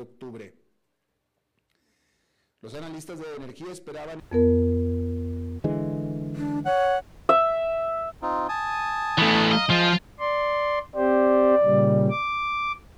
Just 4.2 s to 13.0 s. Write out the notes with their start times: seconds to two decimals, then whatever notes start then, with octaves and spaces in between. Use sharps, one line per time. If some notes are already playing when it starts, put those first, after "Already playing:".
4.32 F2 B3 A#4
5.64 D3 E3 G#3
6.36 D4
6.65 C#5 F#5
7.29 E5
8.22 C4 D#4 F4
8.49 G#5 A5 D#6
9.18 D2 E3 A3 B3
9.51 D#5 F5 A#5
9.70 F3 G#3 F4 D#5
10.20 D5 C6
10.96 C4 G4 C5 D5
11.63 A#2 C#3 G3
12.10 D6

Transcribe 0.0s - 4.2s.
octubre. Los analistas de energía esperaban